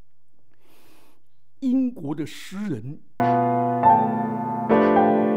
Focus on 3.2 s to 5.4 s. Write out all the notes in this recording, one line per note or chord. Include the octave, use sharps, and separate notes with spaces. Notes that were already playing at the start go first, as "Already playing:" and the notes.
Already playing: B2 B3 F4 B4 F5
A5
G5
F3 A3 D4 G4 B4
G5